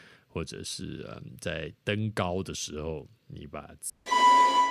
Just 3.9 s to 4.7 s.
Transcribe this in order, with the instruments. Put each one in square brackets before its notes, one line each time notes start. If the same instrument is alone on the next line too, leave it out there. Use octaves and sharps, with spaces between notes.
[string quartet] B5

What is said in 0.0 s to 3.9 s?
或者是嗯，在登高的时候，你把